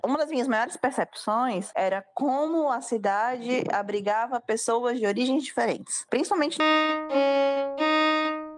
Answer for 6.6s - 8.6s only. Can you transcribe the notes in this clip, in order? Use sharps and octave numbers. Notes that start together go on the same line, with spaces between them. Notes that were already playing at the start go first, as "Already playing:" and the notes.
Already playing: D#4
C#4
D#4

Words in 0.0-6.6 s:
Uma das minhas maiores percepções era como a cidade abrigava pessoas de origens diferentes, principalmente